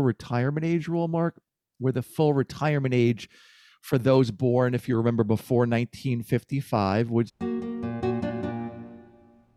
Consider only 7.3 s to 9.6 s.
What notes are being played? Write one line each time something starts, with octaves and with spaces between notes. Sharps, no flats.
A#3 F#4
A#3
A#2
A#2 F#4
A#2 D4
A#2 D4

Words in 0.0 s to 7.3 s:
retirement age rule, Mark, where the full retirement age for those born, if you remember, before 1955 was